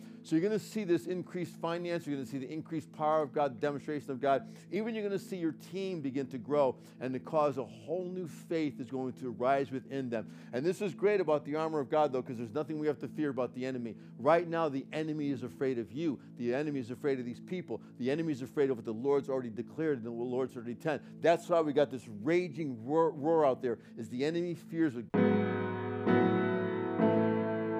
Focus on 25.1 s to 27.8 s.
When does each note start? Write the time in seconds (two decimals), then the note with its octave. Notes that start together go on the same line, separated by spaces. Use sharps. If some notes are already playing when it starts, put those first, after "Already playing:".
25.14 G#2 F#3 B3
26.06 A2 F#3 B3
26.99 A2 E3 A3